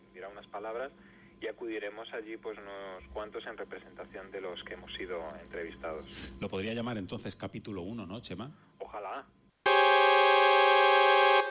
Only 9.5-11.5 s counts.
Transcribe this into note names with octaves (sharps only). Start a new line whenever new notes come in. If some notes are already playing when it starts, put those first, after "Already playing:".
G4 G#4 C5 C#5